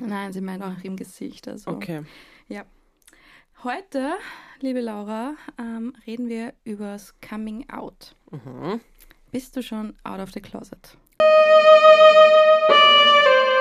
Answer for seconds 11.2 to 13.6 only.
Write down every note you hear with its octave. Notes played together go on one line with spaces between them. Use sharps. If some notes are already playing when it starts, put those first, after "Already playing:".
Already playing: D#5
D5
C5